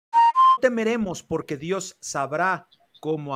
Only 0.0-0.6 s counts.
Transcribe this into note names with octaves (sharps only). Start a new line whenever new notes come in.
A#5
C6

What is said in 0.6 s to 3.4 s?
temeremos porque Dios sabrá cómo